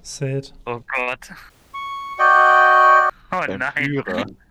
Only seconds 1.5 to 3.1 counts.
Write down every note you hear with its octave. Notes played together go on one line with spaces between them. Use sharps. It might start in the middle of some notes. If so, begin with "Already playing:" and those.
C#6
F#4 D5 D#5 G5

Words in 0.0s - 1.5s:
Sad. Oh Gott.